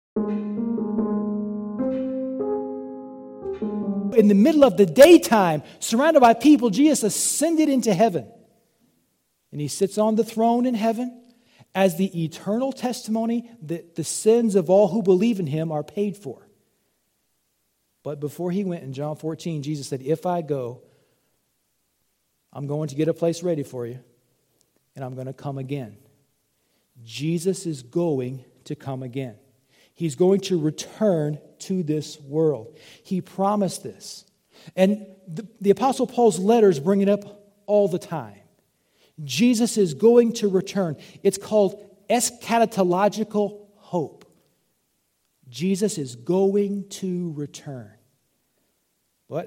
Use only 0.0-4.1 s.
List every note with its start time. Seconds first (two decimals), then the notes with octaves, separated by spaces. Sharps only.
0.16 G#3
0.57 A#3
0.78 G#3
0.98 G#3
1.79 C4
2.40 G#4
3.42 G4
3.62 G#3
3.83 G3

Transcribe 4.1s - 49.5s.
in the middle of the daytime, surrounded by people, Jesus ascended into heaven. And he sits on the throne in heaven as the eternal testimony that the sins of all who believe in him are paid for. But before he went in John 14, Jesus said, If I go, I'm going to get a place ready for you, and I'm going to come again. Jesus is going to come again. He's going to return to this world. He promised this. And the, the Apostle Paul's letters bring it up all the time. Jesus is going to return. It's called eschatological hope. Jesus is going to return. But